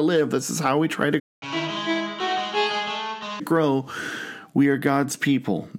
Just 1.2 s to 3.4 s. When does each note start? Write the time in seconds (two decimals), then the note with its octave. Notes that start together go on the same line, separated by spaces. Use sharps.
1.43 C#3
1.52 D#3 E4
1.70 G#3
1.87 E4
2.20 A3 F#4
2.37 G#3
2.54 A3 G#4
2.71 G#3
2.87 A3
3.22 G#3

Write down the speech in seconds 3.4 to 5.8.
grow. We are God's people,